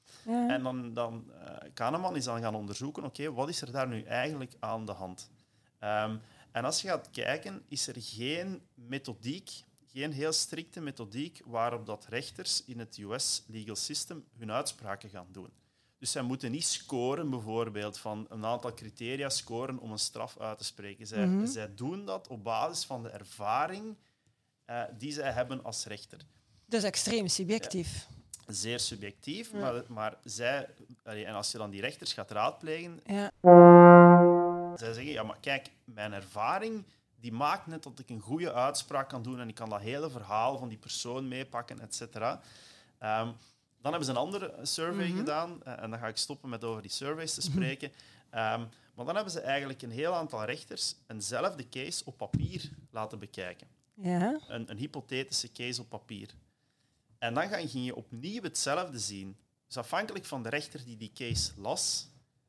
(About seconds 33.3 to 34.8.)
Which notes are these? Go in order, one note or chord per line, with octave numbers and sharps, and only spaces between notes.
F3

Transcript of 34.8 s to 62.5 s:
zij zeggen, ja, maar kijk, mijn ervaring die maakt net dat ik een goede uitspraak kan doen en ik kan dat hele verhaal van die persoon meepakken, et cetera. Ehm, dan hebben ze een andere survey gedaan, eh, en dan ga ik stoppen met over die surveys te spreken. Ehm, maar dan hebben ze eigenlijk een heel aantal rechters eenzelfde case op papier laten bekijken Ja. een, een hypothetische case op papier. En dan ging je opnieuw hetzelfde zien. Dus afhankelijk van de rechter die die case las,